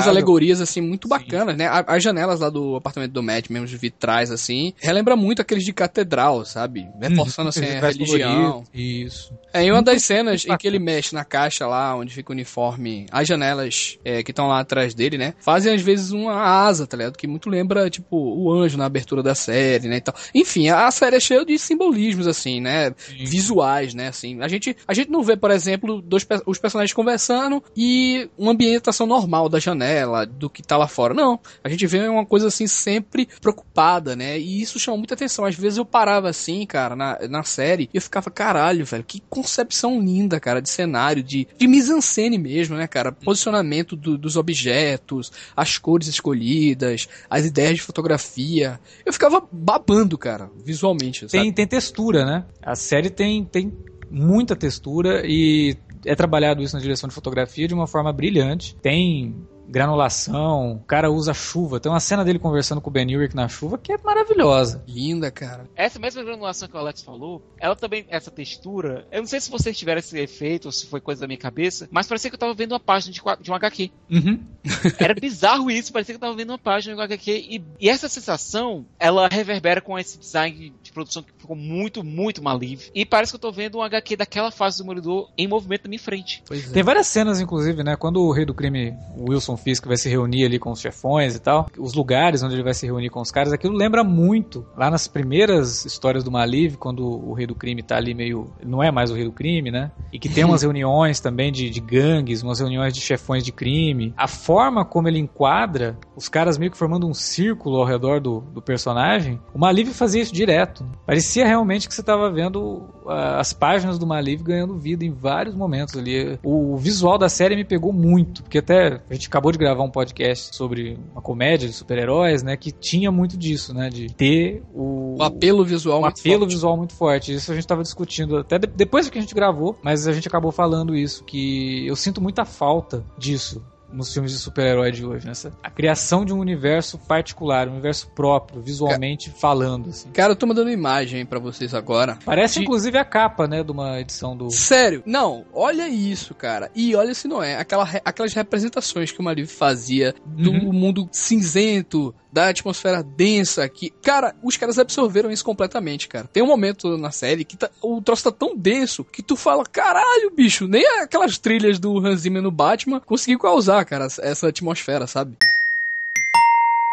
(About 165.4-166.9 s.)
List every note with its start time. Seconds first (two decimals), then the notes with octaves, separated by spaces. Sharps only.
165.41 A#6
166.16 C7
166.34 A#5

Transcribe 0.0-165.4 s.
umas alegorias, assim, muito bacanas, né? A- As janelas lá do apartamento do Matt, mesmo de vitrais, assim, relembra muito aqueles de catedral, sabe? Reforçando, assim, a Visuais religião. Isso. É, em uma das cenas em que ele mexe na caixa lá, onde fica o uniforme, as janelas é, que estão lá atrás dele, né? Fazem às vezes uma asa, tá ligado? Que muito lembra, tipo, o anjo na abertura da série, né? E tal. Enfim, a a série é cheia de simbolismos, assim, né? Visuais, né? Assim, a gente, a gente não vê, por exemplo, dois, os personagens conversando e uma ambientação normal da janela, do que tá lá fora. Não. A gente vê uma coisa assim sempre preocupada, né? E isso chama muita atenção. Às vezes eu parava assim, cara, na, na série e eu ficava, caralho, velho, que concepção linda, cara, de cenário, de, de mise-en-scène mesmo, né, cara? Posicionamento do- dos objetos, as cores escolhidas, as ideias de fotografia. Eu ficava babando, cara, visualmente, sabe? Tem, tem textura, né? A série tem, tem muita textura e é trabalhado isso na direção de fotografia de uma forma brilhante. Tem granulação, o cara usa chuva. Tem uma cena dele conversando com o Ben Urich na chuva que é maravilhosa. Linda, cara. Essa mesma granulação que o Alex falou, ela também, essa textura, eu não sei se vocês tiveram esse efeito ou se foi coisa da minha cabeça, mas parecia que eu tava vendo uma página de, de um HQ. Uhum. Era bizarro isso, parecia que eu tava vendo uma página de um HQ. E, e essa sensação, ela reverbera com esse design de produção que ficou muito, muito maligno. E parece que eu tô vendo um HQ daquela fase do Demolidor em movimento na minha frente. Pois é. Tem várias cenas, inclusive, né? Quando o rei do crime, o Wilson Fisk, vai se reunir ali com os chefões e tal, os lugares onde ele vai se reunir com os caras, aquilo lembra muito. Lá nas primeiras histórias do Maliv, quando o rei do crime tá ali meio. Não é mais o rei do crime, né? E que tem umas reuniões também de, de gangues, umas reuniões de chefões de crime. A forma como ele enquadra os caras meio que formando um círculo ao redor do, do personagem, o Maliv fazia isso direto. Parecia realmente que você tava vendo ah, as páginas do Maliv ganhando vida em vários momentos ali. O, o visual da série me pegou muito, porque até a gente acabou de gravar um podcast sobre uma comédia de super-heróis, né, que tinha muito disso, né, de ter o, O apelo visual muito apelo forte. visual muito forte. Isso a gente estava discutindo até de- depois que a gente gravou, mas a gente acabou falando isso, que eu sinto muita falta disso nos filmes de super-herói de hoje, né? A criação de um universo particular, um universo próprio, visualmente falando, assim. Cara, eu tô mandando imagem pra vocês agora. Parece De- inclusive a capa, né, de uma edição do Sério, não, olha isso, cara. E olha se não é. Aquela, aquelas representações que o Maliv fazia do Uhum. mundo cinzento, da atmosfera densa, que. Cara, os caras absorveram isso completamente, cara. Tem um momento na série que tá- o troço tá tão denso que tu fala, caralho, bicho, nem aquelas trilhas do Hans Zimmer no Batman conseguiu causar, cara, essa atmosfera, sabe?